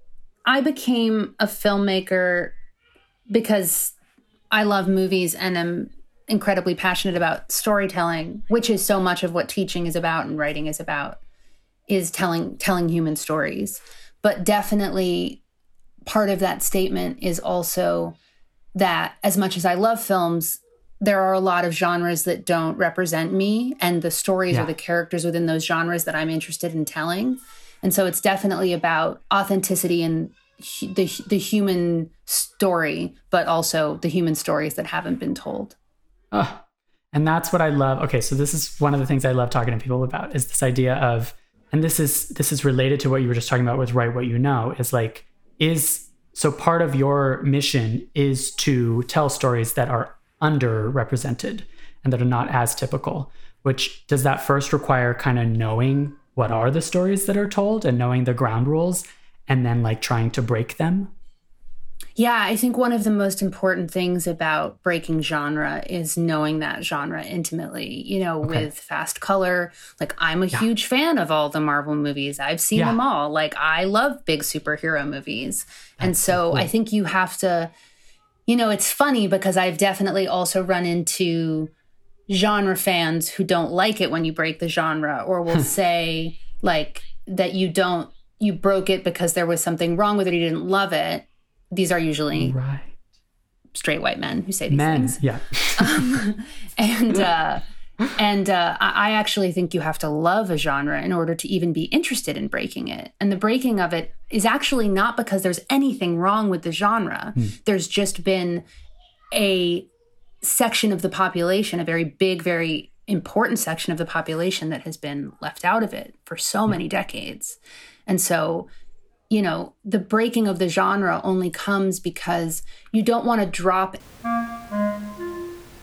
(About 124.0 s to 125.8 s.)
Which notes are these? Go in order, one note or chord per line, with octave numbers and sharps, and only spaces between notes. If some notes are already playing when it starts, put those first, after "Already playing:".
A#3
G#3
F4